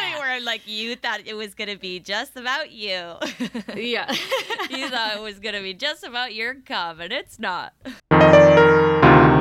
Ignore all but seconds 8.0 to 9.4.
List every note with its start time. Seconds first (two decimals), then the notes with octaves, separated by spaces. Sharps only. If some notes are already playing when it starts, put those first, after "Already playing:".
8.11 F2 D#3
8.21 D#5
8.33 D5
8.57 A#4
9.02 D2 C3 D#3 F4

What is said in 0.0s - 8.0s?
where like you thought it was gonna be just about you. yeah. you thought it was gonna be just about your cum, and it's not.